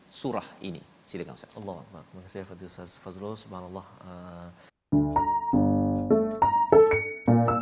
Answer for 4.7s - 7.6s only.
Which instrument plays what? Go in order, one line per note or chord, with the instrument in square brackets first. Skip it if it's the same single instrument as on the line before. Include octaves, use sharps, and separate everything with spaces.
[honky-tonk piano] D2
A#5
G1
A3
A#5
A4
C#7
A#2
E6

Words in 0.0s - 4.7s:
surah ini? Silakan ustaz. Allah terima kasih Fadil Ustaz Fazrul. Subhanallah uh,